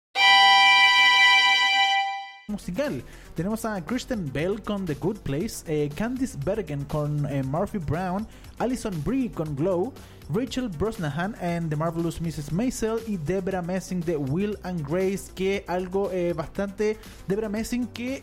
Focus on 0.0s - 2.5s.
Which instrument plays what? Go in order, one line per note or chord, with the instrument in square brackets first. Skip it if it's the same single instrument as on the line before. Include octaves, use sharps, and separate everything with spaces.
[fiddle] G5 B5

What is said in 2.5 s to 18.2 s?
musical. Tenemos a Kristen Bell con The Good Place, eh, Candice Bergen con Murphy Brown, Alison Brie con Glow, Rachel Brosnahan en The Marvelous Mrs. Maisel y Debra Messing de Will and Grace, que algo eh, bastante Debra Messing que